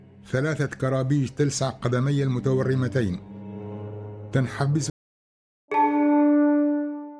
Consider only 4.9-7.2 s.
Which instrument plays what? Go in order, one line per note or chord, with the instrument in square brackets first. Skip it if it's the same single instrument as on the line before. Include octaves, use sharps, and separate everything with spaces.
[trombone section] D4 [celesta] G#4 A5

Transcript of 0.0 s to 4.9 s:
ثلاثة كرابيج تلسع قدمي المتورمتين. تنحبس